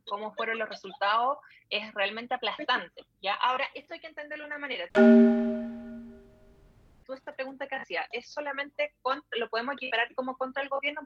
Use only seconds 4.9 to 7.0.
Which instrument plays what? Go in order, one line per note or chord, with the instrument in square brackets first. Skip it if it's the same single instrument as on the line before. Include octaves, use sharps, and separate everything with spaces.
[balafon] A#3 G4 D#5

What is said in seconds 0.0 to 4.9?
cómo fueron los resultados, es realmente aplastante. ¿ya? Ahora, esto hay que entenderlo de una manera.